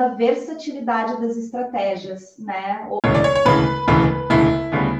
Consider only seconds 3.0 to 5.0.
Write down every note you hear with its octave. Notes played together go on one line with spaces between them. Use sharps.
E1 D2 C#3 E3 C#5
D5
C#5
C#5
E1 D2 C#3 E3 B4
E1 D2 C#3 E3
E1 D2 C#3 E3 E4
D2 C#3 G3 B3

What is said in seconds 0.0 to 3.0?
da versatilidade das estratégias, né?